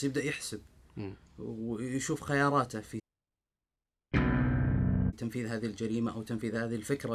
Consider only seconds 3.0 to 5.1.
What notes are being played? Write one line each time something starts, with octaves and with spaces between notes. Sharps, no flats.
F#1 B1 F#2 B2